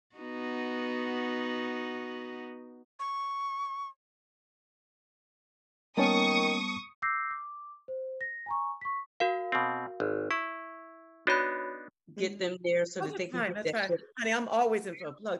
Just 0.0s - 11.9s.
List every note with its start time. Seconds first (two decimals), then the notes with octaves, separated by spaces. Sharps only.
0.16 B3 D#4 F#4
2.99 C#6
5.97 D#3 G3 A#3 B3 C#4 A5 C#6 D#6
7.02 D6 E6 G6 A#6 C7
7.31 D6
7.88 C5
8.21 A#6
8.46 G#5 A#5 C#6
8.81 C#6 B6
9.20 F#4 A#4 F5
9.52 B2 C4
10.00 G#1
10.31 E4 C#6
11.27 B3 D4 D#4 F#4 C#5 B5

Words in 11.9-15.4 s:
get them there so that they can. That's that fine. Honey, I'm always in for a plug.